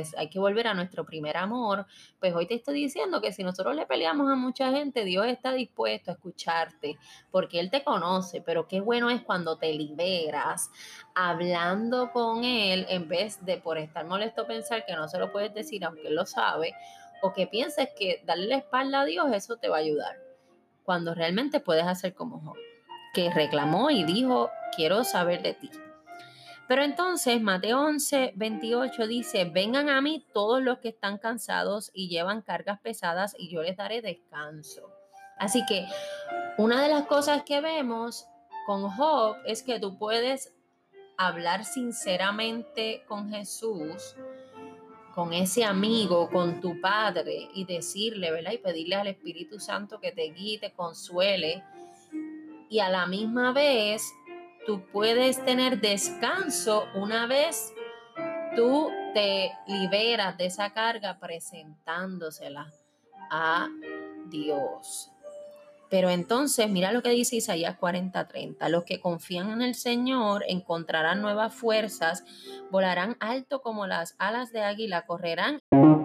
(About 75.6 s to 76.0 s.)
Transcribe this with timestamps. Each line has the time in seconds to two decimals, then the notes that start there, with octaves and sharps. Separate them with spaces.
75.72 C#3
75.83 D#3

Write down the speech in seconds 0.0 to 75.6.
es, hay que volver a nuestro primer amor. Pues hoy te estoy diciendo que si nosotros le peleamos a mucha gente, Dios está dispuesto a escucharte porque Él te conoce. Pero qué bueno es cuando te liberas hablando con Él en vez de por estar molesto pensar que no se lo puedes decir aunque Él lo sabe o que pienses que darle la espalda a Dios eso te va a ayudar. Cuando realmente puedes hacer como Job, que reclamó y dijo, quiero saber de ti. Pero entonces Mateo 11, 28 dice, vengan a mí todos los que están cansados y llevan cargas pesadas y yo les daré descanso. Así que una de las cosas que vemos con Job es que tú puedes hablar sinceramente con Jesús, con ese amigo, con tu padre y decirle, ¿verdad? Y pedirle al Espíritu Santo que te guíe, te consuele. Y a la misma vez tú puedes tener descanso una vez tú te liberas de esa carga presentándosela a Dios. Pero entonces, mira lo que dice Isaías 40:30. Los que confían en el Señor encontrarán nuevas fuerzas, volarán alto como las alas de águila, correrán